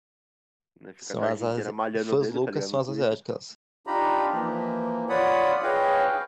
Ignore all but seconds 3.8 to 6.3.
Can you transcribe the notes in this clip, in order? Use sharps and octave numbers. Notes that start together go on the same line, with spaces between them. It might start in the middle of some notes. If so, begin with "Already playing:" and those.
D4 D#4 F4 G4 A#5 B5
E3 F3 A#3
F4 C#5 D5 F#5 B5 D#6
G#4 B4 C#5 D#5 F5 G5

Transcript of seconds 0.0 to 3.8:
Né, fica São as o fãs tá loucas ligado? são No as asiáticas.